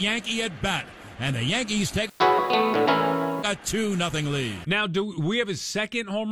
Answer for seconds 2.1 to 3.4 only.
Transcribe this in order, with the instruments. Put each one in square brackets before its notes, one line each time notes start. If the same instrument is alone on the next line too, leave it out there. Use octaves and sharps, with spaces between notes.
[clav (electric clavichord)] E4 F#4 G#4 B4 C#5
A3 B3
A2 D3
E3 C#4 E4 A#4